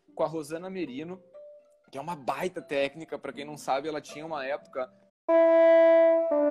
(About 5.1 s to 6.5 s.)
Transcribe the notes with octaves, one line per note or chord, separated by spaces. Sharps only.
E4
D4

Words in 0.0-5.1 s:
com a Rosana Merino, é uma baita técnica. Para quem não sabe, ela tinha uma época